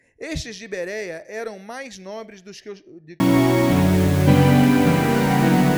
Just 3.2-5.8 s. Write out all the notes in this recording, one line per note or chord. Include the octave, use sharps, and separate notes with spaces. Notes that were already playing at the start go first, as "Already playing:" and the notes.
Already playing: B2 F#3 C#4 E4 A#5 C#6
A#5 C#6
F#2 D3 F#3
F#2 C#3 G3 B3 D4 G5 B5
C#3 E3 G3 A#3
F#5 A#5
D3 F#3 B3 E4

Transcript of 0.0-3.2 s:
Estes de Bereia eram mais nobres os, que os